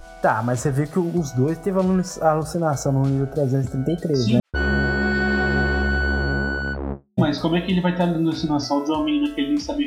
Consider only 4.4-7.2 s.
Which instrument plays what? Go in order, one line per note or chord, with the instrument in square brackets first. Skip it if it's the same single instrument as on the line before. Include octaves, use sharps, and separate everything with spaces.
[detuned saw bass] C#2 [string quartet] G#3 F#4 [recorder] F#6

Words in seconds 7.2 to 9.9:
mas como é que ele vai ter alucinação de uma menina que ele nem sabia